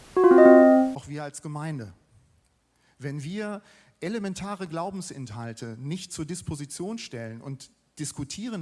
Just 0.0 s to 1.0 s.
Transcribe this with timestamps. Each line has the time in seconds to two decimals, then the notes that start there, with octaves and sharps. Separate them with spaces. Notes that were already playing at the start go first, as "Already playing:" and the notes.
0.17 F#4
0.24 F4
0.31 C4
0.38 D#5
0.45 C4